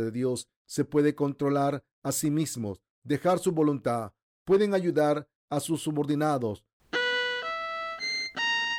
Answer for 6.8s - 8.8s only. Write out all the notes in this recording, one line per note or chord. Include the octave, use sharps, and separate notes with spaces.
B4
E5
C7
A#5